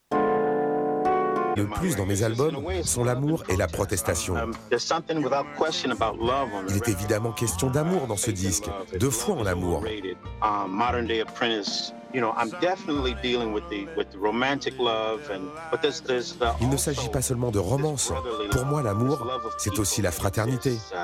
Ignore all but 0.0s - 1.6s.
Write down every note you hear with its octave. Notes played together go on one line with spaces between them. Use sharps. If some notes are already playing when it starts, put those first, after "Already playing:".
D3 F3 G#3 B3 F4
F#4
F4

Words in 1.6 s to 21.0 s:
le plus dans mes albums sont l'amour et la protestation. Um, there's something without question about love on the Il est évidemment question d'amour dans ce disque, de foi en l'amour. Modern day apprentice. You know, I'm definitely dealing with the with the romantic love and but there's there's the Il ne s'agit pas seulement de romance. Pour moi, l'amour, c'est aussi la fraternité,